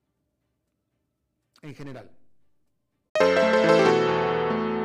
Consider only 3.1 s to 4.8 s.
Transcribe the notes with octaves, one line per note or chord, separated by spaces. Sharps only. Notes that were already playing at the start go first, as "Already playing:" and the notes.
D#5
F#2 A4 C5
C5 E5
A3
A4 C5
E3
A4 C5
G4
B2 F#4 A4
E2
E2
A3